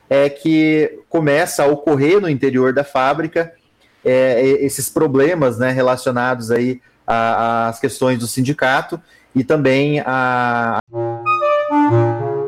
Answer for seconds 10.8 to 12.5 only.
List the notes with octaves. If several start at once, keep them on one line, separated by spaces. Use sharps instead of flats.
A#2
D#6
D5
D4
A#2
C#3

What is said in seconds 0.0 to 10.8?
é que começa a ocorrer no interior da fábrica é, esses problemas né, relacionados aí às questões do sindicato e também a,